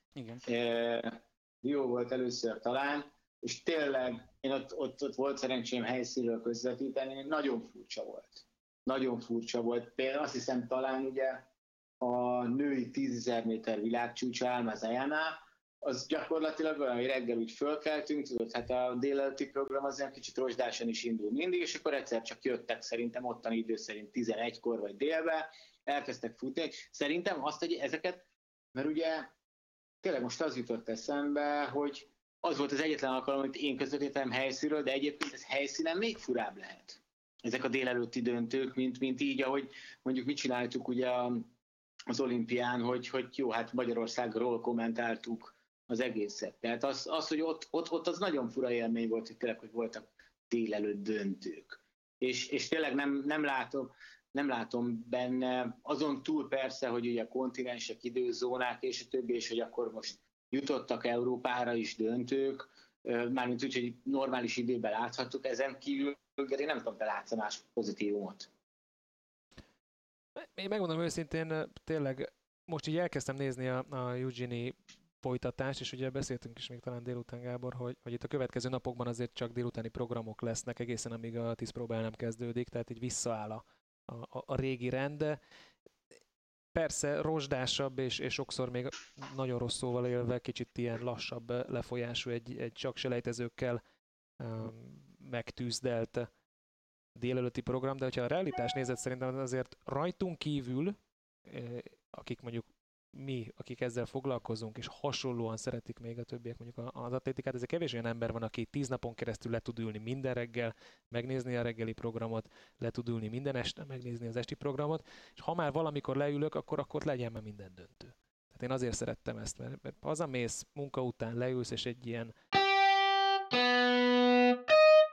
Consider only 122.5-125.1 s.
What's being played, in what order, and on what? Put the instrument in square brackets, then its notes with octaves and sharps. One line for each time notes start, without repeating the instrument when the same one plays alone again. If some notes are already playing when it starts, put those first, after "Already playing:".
[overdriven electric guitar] G4
B3
D#5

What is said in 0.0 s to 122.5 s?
igen. E, Rio volt először talán, és tényleg én ott, ott, ott volt szerencsém helyszínről közvetíteni, nagyon furcsa volt. Nagyon furcsa volt. Például azt hiszem talán ugye a női 10.000 méter világcsúcsa Almazajánál, az gyakorlatilag olyan, hogy reggel úgy fölkeltünk, tudod, hát a délelőtti program az olyan kicsit rozsdásan is indul mindig, és akkor egyszer csak jöttek szerintem ottani idő szerint 11-kor vagy délbe, elkezdtek futni. Szerintem azt, hogy ezeket, mert ugye tényleg most az jutott eszembe, hogy az volt az egyetlen alkalom, amit én közvetítem helyszínről, de egyébként ez helyszínen még furább lehet. Ezek a délelőtti döntők, mint, mint így, ahogy mondjuk mit csináltuk ugye az olimpián, hogy, hogy jó, hát Magyarországról kommentáltuk az egészet. Tehát az, az hogy ott, ott, ott az nagyon fura élmény volt, hogy tényleg, hogy voltak délelőtt döntők. És, és tényleg nem, nem látom, nem látom benne, azon túl persze, hogy ugye kontinensek, időzónák és a többi, és hogy akkor most jutottak Európára is döntők, mármint úgy, hogy normális időben láthattuk, ezen kívül én nem tudom, te látsz más pozitívumot. Én megmondom őszintén, tényleg most így elkezdtem nézni a, a Eugenie folytatást, és ugye beszéltünk is még talán délután, Gábor, hogy, hogy itt a következő napokban azért csak délutáni programok lesznek, egészen amíg a tíz próbál nem kezdődik, tehát így visszaáll a, a, a régi rend. Persze rozsdásabb, és, és sokszor még nagyon rossz szóval élve, kicsit ilyen lassabb lefolyású, egy, egy csak selejtezőkkel um, megtűzdelt délelőtti program, de hogyha a realitás nézet szerintem azért rajtunk kívül, eh, akik mondjuk mi, akik ezzel foglalkozunk, és hasonlóan szeretik még a többiek mondjuk az atlétikát, ez kevés olyan ember van, aki tíz napon keresztül le tud ülni minden reggel, megnézni a reggeli programot, le tud ülni minden este, megnézni az esti programot, és ha már valamikor leülök, akkor, akkor legyen már minden döntő. Tehát én azért szerettem ezt, mert, mert hazamész, munka után leülsz, és egy ilyen